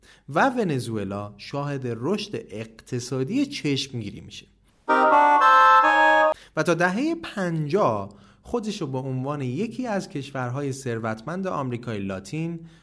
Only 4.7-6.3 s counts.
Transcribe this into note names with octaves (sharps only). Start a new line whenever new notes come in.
C4 D#4 G4 A#4
D4 F#4
C5 A5 E6
D#4 C#5 G#5